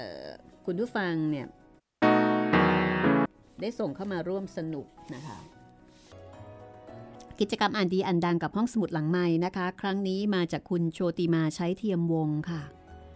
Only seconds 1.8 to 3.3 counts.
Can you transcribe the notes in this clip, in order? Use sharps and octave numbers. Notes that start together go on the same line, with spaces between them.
B2 A3 D#4 F#4
E2 D#3 F#3
C#3 E3 A3 C#4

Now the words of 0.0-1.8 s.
คุณผู้ฟังเนี่ย